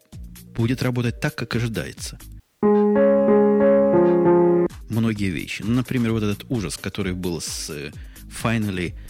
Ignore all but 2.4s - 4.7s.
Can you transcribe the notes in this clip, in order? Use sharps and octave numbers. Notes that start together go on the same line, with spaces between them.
G#3
C#4
G#3
C#4
F3
F3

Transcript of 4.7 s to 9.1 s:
Многие вещи. Ну, например, вот этот ужас, который был с э, finally